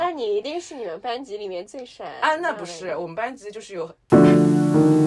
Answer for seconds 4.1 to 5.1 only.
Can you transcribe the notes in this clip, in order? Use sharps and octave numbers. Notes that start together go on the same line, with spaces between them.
D3 F3 A3 D4 F#4
D#3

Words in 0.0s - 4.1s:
那你一定是你们班级里面最闪啊，那不是，我们班级就是有，